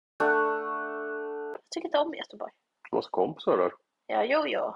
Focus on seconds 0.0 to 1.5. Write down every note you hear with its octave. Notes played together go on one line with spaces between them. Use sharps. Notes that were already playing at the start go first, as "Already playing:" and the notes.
A3 D4 F#5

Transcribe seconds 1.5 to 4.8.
Jag tycker inte om Göteborg. Har kompisar där. Ja, jo, jo.